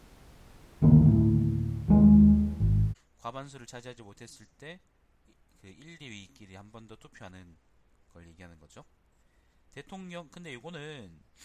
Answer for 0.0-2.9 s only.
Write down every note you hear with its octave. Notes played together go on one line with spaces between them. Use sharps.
G1 D2 D#3 A#3
D2 A2
D#2 G#3
G#1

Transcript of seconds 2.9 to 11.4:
과반수를 차지하지 못했을 때, 그 1, 2위끼리 한 번 더 투표하는 걸 얘기하는 거죠. 대통령, 근데 이거는,